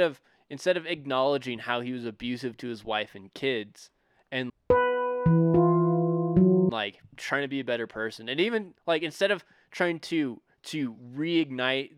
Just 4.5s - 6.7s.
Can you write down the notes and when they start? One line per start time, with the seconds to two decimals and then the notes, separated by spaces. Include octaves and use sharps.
4.70 B4
5.26 E3
5.54 F4
6.37 F#3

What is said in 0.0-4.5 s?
of instead of acknowledging how he was abusive to his wife and kids, and